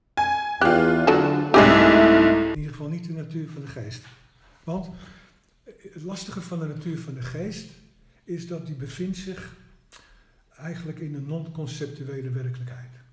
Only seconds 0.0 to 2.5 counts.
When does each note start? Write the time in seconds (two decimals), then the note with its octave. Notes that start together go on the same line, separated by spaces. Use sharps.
0.17 G#5
0.61 E2 F4 G4 F#6
1.07 D3 F#3 D4 A4
1.54 C2 G#2 A3 E4 G4 G#4 D#5 E5